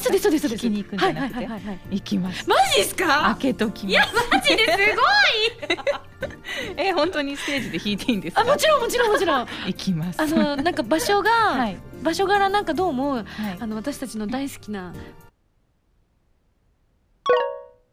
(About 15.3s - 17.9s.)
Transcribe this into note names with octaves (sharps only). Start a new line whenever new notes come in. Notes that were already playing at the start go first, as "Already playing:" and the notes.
B4 C#5 D#5 A#5 C#6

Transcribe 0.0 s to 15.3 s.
あそうですそうですそうです。に行くんじゃなくて？はいはいはいはい。行きます。マジですか？開けときいやマジですごい！え本当にステージで弾いていいんですか？あもちろんもちろんもちろん。行きます。あのなんか場所が、はい場所柄なんかどうもはい。あの私たちの大好きな